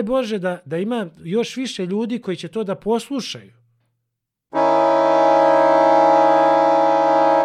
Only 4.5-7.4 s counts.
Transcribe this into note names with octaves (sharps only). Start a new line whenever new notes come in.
D#3 C#4 D#4 E4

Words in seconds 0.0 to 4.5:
Bože da, da ima još više ljudi koji će to da poslušaju.